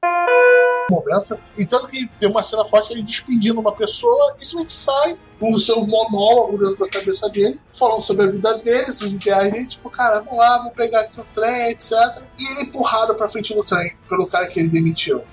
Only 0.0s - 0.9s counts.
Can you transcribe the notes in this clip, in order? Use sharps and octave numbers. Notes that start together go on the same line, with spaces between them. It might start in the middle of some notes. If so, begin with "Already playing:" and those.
F4
B4